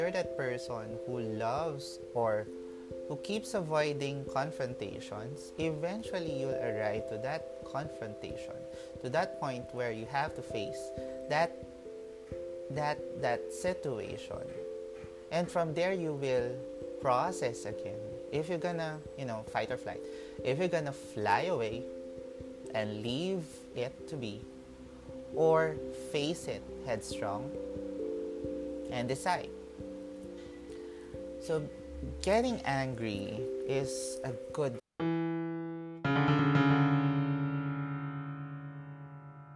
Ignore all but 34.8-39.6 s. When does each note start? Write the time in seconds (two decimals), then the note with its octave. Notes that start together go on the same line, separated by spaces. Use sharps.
35.00 E3
36.05 C#3
36.16 D3
36.28 D3
36.39 C#3
36.55 C#3
36.70 D3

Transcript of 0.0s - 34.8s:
you're that person who loves or who keeps avoiding confrontations eventually you'll arrive to that confrontation to that point where you have to face that that that situation. And from there you will process again. If you're gonna you know fight or flight if you're gonna fly away and leave it to be or face it headstrong and decide. So, getting angry is a good